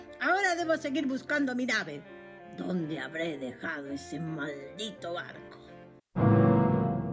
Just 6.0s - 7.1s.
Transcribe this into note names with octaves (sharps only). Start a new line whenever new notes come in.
C#2 A2 C3 E3 F#3 A#3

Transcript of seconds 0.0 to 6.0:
ahora debo seguir buscando mi nave. ¿Dónde habré dejado ese maldito barco?